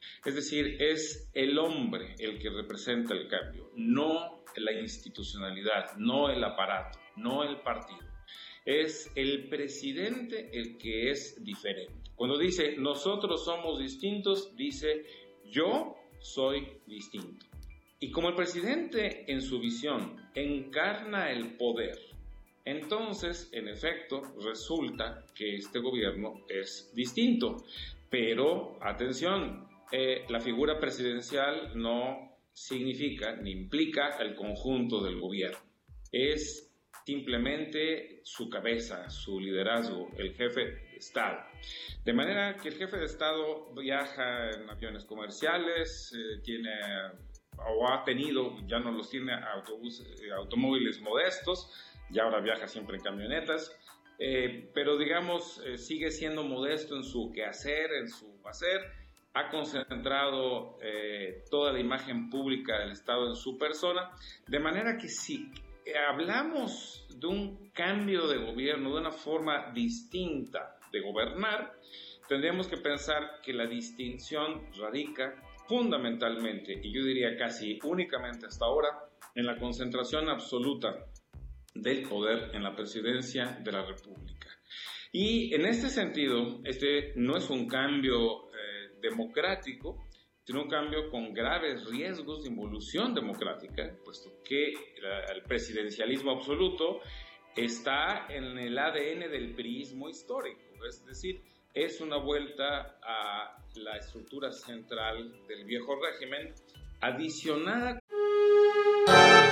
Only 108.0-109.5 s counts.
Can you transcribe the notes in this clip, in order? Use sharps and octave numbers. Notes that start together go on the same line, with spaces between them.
G#4
A#2 D3 F#3 A4 G5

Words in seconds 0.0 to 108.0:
Es decir, es el hombre el que representa el cambio, no la institucionalidad, no el aparato, no el partido es el presidente el que es diferente. Cuando dice nosotros somos distintos, dice yo soy distinto. Y como el presidente en su visión encarna el poder, entonces, en efecto, resulta que este gobierno es distinto. Pero, atención, eh, la figura presidencial no significa ni implica el conjunto del gobierno. Es simplemente su cabeza, su liderazgo, el jefe de Estado. De manera que el jefe de Estado viaja en aviones comerciales, eh, tiene o ha tenido, ya no los tiene autobús, eh, automóviles modestos, ya ahora viaja siempre en camionetas, eh, pero digamos, sigue siendo modesto en su quehacer, en su hacer, ha concentrado toda la imagen pública del Estado en su persona, de manera que si hablamos de un cambio de gobierno, de una forma distinta de gobernar, tendríamos que pensar que la distinción radica fundamentalmente, y yo diría casi únicamente hasta ahora, en la concentración absoluta del poder en la presidencia de la República. Y en este sentido, este no es un cambio eh, democrático, sino un cambio con graves riesgos de involución democrática, puesto que el presidencialismo absoluto está en el ADN del priismo histórico, es decir, es una vuelta a la estructura central del viejo régimen, adicionada